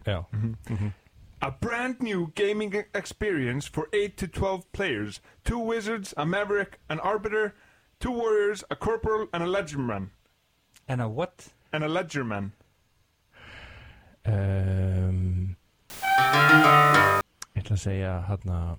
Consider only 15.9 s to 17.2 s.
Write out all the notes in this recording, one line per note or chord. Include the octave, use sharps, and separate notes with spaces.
G5
C3
D3 F5
D#3
D3 D#5
G2